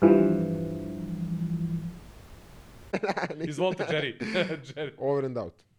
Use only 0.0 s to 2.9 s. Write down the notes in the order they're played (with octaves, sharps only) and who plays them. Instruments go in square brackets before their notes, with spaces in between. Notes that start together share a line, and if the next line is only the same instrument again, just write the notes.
[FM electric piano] G2 E3 F3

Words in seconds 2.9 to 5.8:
Izvolite, Jerry. Jerry. Over and out.